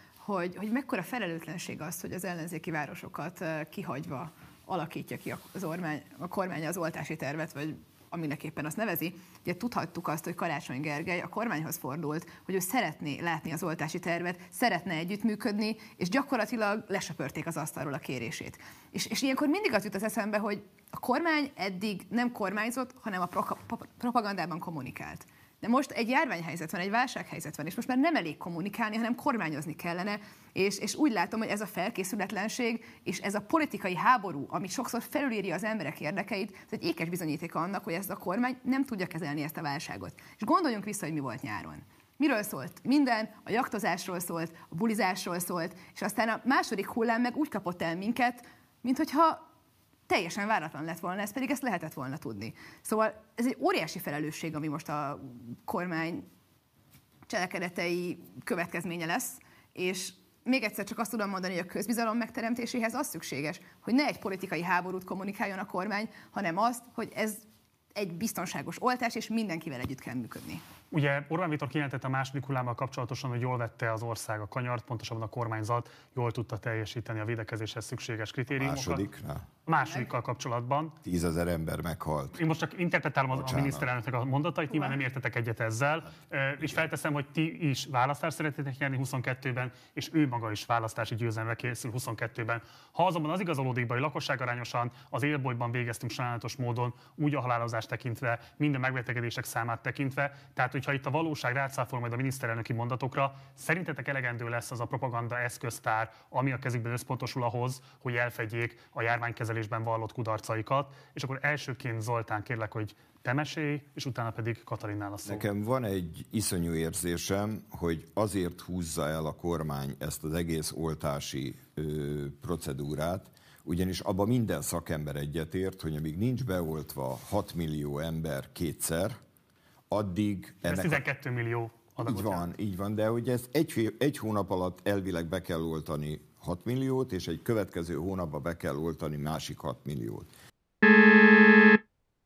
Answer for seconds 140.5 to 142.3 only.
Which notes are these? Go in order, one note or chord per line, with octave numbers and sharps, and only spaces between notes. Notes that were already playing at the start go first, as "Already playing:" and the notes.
G#3 A3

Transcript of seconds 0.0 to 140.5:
hogy, hogy mekkora felelőtlenség az, hogy az ellenzéki városokat kihagyva alakítja ki az ormány, a kormány az oltási tervet, vagy aminek éppen azt nevezi. Ugye tudhattuk azt, hogy Karácsony Gergely a kormányhoz fordult, hogy ő szeretné látni az oltási tervet, szeretne együttműködni, és gyakorlatilag lesöpörték az asztalról a kérését. És, és ilyenkor mindig az jut az eszembe, hogy a kormány eddig nem kormányzott, hanem a propagandában kommunikált. De most egy járványhelyzet van, egy válsághelyzet van, és most már nem elég kommunikálni, hanem kormányozni kellene, és, és úgy látom, hogy ez a felkészületlenség és ez a politikai háború, ami sokszor felülírja az emberek érdekeit, ez egy ékes bizonyítéka annak, hogy ez a kormány nem tudja kezelni ezt a válságot. És gondoljunk vissza, hogy mi volt nyáron. Miről szólt? Minden, a jaktozásról szólt, a bulizásról szólt, és aztán a második hullám meg úgy kapott el minket, mint hogyha teljesen váratlan lett volna, ez pedig ezt lehetett volna tudni. Szóval ez egy óriási felelősség, ami most a kormány cselekedetei következménye lesz, és még egyszer csak azt tudom mondani, hogy a közbizalom megteremtéséhez az szükséges, hogy ne egy politikai háborút kommunikáljon a kormány, hanem azt, hogy ez egy biztonságos oltás, és mindenkivel együtt kell működni. Ugye Orbán Viktor kijelentette a második hullámmal kapcsolatosan, hogy jól vette az ország a kanyart, pontosabban a kormányzat jól tudta teljesíteni a védekezéshez szükséges kritériumokat. Második, ne. A másodikkal kapcsolatban. Tízezer ember meghalt. Én most csak interpretálom a, a miniszterelnöknek a mondatait, nyilván nem értetek egyet ezzel, és felteszem, hogy ti is választást szeretnétek nyerni 22-ben, és ő maga is választási győzelme készül 22-ben. Ha azonban az igazolódik be, hogy lakosságarányosan az élbolyban végeztünk sajnálatos módon, úgy a halálozást tekintve, minden megbetegedések számát tekintve, tehát hogyha itt a valóság rátszáfol majd a miniszterelnöki mondatokra, szerintetek elegendő lesz az a propaganda eszköztár, ami a kezükben összpontosul ahhoz, hogy elfedjék a járványkezelésben vallott kudarcaikat. És akkor elsőként Zoltán kérlek, hogy te mesélj, és utána pedig Katalinnál a szó. Nekem van egy iszonyú érzésem, hogy azért húzza el a kormány ezt az egész oltási ö, procedúrát, ugyanis abban minden szakember egyetért, hogy amíg nincs beoltva 6 millió ember kétszer, addig... Ez 12 a... millió Így van, így van, de hogy ez egy, egy hónap alatt elvileg be kell oltani 6 milliót, és egy következő hónapban be kell oltani másik 6 milliót.